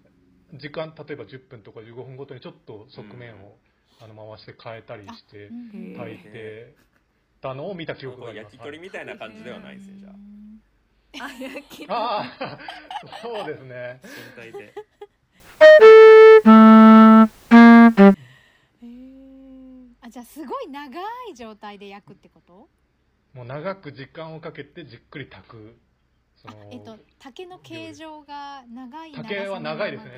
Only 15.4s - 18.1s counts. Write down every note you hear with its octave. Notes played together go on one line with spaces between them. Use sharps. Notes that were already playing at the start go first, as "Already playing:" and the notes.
D#5
A4
A3
A#3
G3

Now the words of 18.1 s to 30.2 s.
へー。あじゃあすごい長い状態で焼くってこと？もう長く時間をかけてじっくり炊く。そあのえっと竹の形状が長い竹は長いですね。